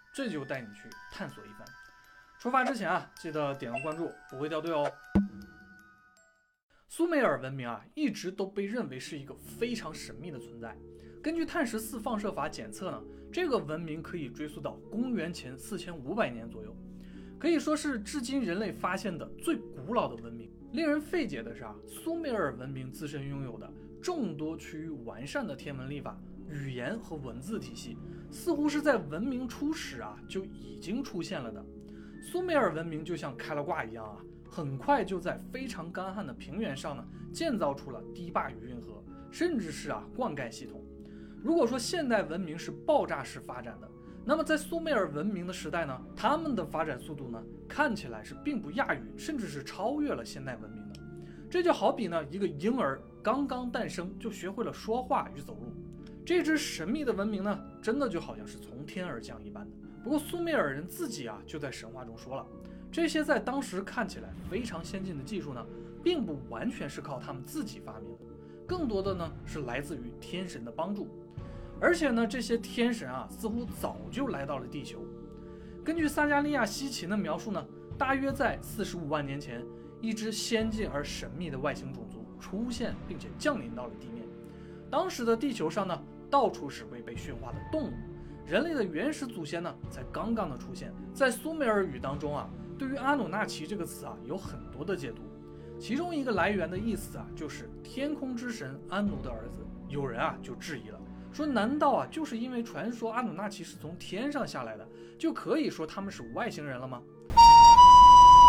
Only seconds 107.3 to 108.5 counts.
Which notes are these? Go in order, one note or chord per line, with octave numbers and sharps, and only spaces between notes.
A#5
B5